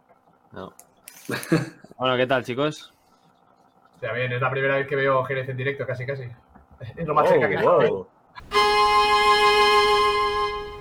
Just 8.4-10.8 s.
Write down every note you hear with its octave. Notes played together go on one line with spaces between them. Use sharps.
G#4 C6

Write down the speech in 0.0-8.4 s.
No. Bueno, ¿qué tal, chicos? O sea, bien, es la primera vez que veo Jerez en directo, casi, casi. Es lo más Oh, cerca que wow.